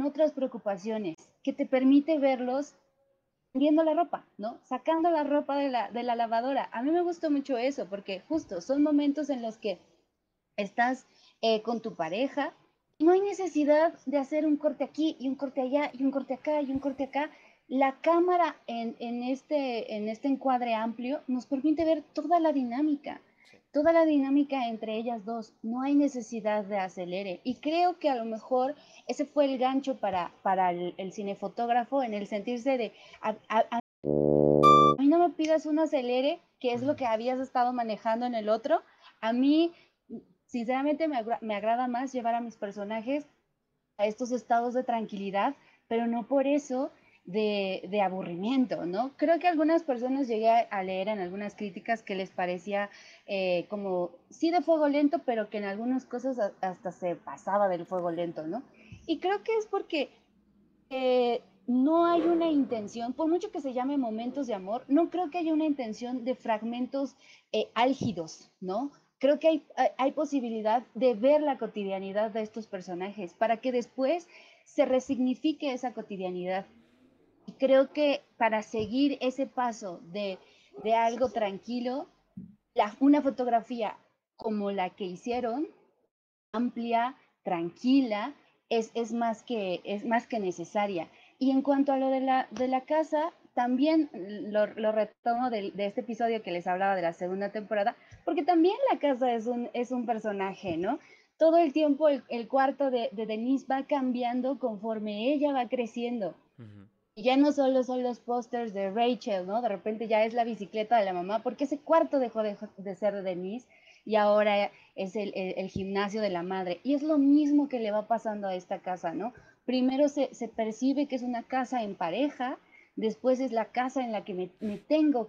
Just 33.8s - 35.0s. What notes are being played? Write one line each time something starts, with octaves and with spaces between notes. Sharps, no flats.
D2
D6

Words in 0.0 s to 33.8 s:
otras preocupaciones que te permite verlos viendo la ropa, ¿no? Sacando la ropa de la, de la lavadora. A mí me gustó mucho eso porque justo son momentos en los que estás eh, con tu pareja no hay necesidad de hacer un corte aquí y un corte allá y un corte acá y un corte acá. La cámara en, en este, en este encuadre amplio nos permite ver toda la dinámica toda la dinámica entre ellas dos, no hay necesidad de acelere. Y creo que a lo mejor ese fue el gancho para, para el, cinefotógrafo en el sentirse de, a,